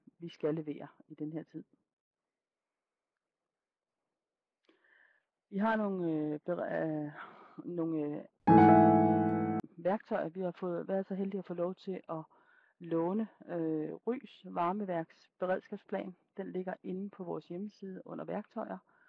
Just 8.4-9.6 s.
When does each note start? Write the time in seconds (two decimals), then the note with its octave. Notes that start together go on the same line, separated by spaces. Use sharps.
8.47 G#2 E3 A3 G#5
8.58 F#5
8.68 E5 G#5